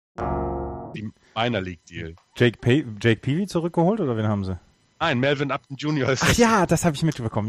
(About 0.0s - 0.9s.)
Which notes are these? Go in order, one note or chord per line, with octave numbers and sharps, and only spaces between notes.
F1 C#2 F#2 A#2 F3